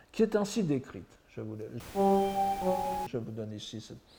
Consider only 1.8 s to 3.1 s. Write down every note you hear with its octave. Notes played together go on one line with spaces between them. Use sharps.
G3 G5
F#3 G#5 A5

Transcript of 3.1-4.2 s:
donne ici,